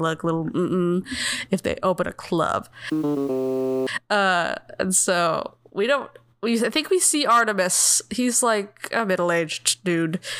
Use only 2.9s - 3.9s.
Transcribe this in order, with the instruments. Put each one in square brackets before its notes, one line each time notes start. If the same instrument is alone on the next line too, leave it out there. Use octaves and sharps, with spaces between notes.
[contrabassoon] D#3
D3
C#3
C3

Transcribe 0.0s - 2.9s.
like little mm-mm if they open a club.